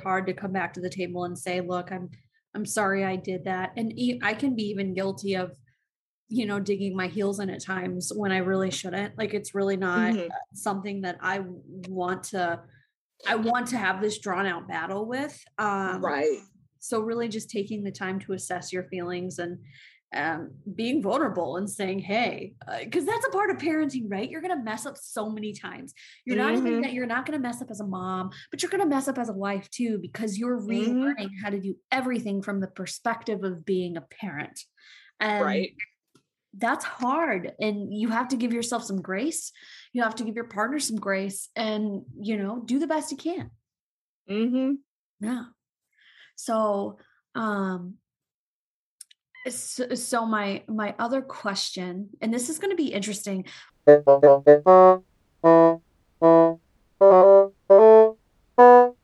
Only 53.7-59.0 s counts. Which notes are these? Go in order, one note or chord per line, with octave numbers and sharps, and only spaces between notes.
D3
C#3
D3
C#3
D3
F#3
E3
E3
G3
F#3
G3
G3
A3
B3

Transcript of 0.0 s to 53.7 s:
hard to come back to the table and say, look, I'm I'm sorry I did that. And I can be even guilty of you know digging my heels in at times when I really shouldn't. Like it's really not Mhm. something that I want to I want to have this drawn out battle with. Um right. so really just taking the time to assess your feelings and um, being vulnerable and saying, hey, because that's a part of parenting, right? You're going to mess up so many times. You're not even that you're not going to mess up as a mom, but you're going to mess up as a wife too, because you're relearning how to do everything from the perspective of being a parent. And right. that's hard. And you have to give yourself some grace. You have to give your partner some grace and, you know, do the best you can. Mm-hmm. Yeah. So, um, so, so my my other question, and this is going to be interesting.